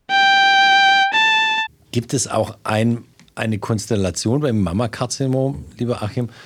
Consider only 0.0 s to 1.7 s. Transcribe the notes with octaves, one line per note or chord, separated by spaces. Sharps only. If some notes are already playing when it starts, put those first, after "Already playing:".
G5
A5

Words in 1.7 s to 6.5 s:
Gibt es auch ein, eine Konstellation beim Mammakarzinom, lieber Achim,